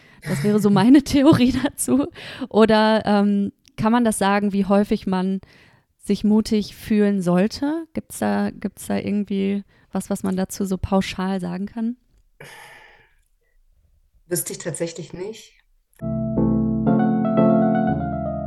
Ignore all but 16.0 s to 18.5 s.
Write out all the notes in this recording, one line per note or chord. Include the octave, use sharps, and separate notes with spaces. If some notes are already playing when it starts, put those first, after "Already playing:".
Already playing: C2 C3 E3 A3 E5
C2 C3 E3 A3
C#3 F3 A3 C4 F5
F#5
E5
C#3 F3 A3 C4 E5
F5
F#5
F#5
D#2 C#3 E3 G#3 F#5
F5
E5
D#5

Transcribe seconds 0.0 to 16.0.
Das wäre so meine Theorie dazu. Oder ähm, kann man das sagen, wie häufig man sich mutig fühlen sollte? Gibt es da, gibt's da irgendwie was, was man dazu so pauschal sagen kann? Wüsste ich tatsächlich nicht.